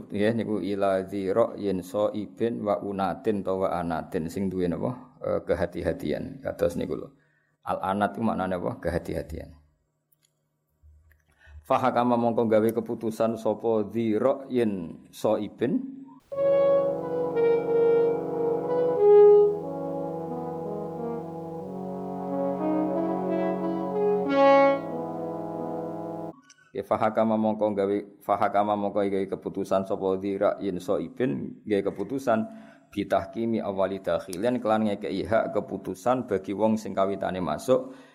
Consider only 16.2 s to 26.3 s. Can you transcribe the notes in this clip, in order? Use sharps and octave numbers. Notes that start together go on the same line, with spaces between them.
F#2 C#3 E3 C#5
B4
A#4
A#4
A#4
B4
F#2 E3 G#4
C#4
B3
G#3
A#3
F#2 C#3 F#3
C#4
D#4
E4
E4
E4
G#4
G#2 E3 C#4
B3
B3